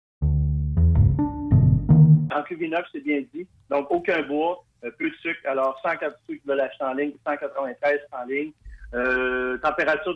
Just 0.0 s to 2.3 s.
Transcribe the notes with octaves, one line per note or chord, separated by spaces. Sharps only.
D2
E2
G1 C#2 G#2
D4
G#1 F#2 B2 D3
D3 D#3 A#3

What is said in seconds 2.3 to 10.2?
en cuve inox, c'est bien dit. Donc, aucun bois, peu de sucre. Alors, 104 ceux qui veulent en ligne, 193 en ligne. Euh, température